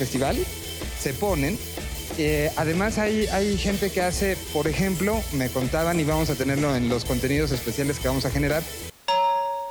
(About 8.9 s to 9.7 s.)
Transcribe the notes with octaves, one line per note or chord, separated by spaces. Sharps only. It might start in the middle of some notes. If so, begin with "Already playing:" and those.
C#5 A#5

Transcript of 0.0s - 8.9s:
festival, se ponen. Eh, además hay, hay gente que hace, por ejemplo, me contaban y vamos a tenerlo en los contenidos especiales que vamos a generar,